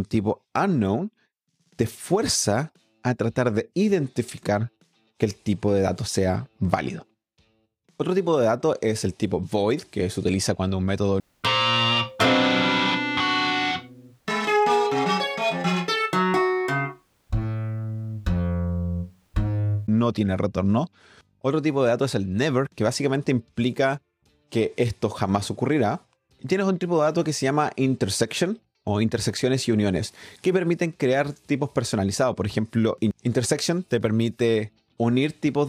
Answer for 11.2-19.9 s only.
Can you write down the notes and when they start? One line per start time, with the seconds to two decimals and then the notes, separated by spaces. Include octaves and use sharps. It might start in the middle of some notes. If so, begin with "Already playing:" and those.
11.45 A#2 C5 A#5
12.20 B2 F#3 G3 C4 D4 F4
13.17 F2 F#4
14.28 G#3
14.47 G#4
14.66 A#3
14.91 C3
15.06 F#3
15.20 C#5
15.37 A3
15.51 F2
15.64 F3
15.88 A4
16.13 F#3
16.34 F#4
16.68 C#3
17.32 A2
18.26 F2
19.36 G#2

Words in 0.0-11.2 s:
un tipo unknown, te fuerza a tratar de identificar que el tipo de dato sea válido. Otro tipo de dato es el tipo void, que se utiliza cuando un método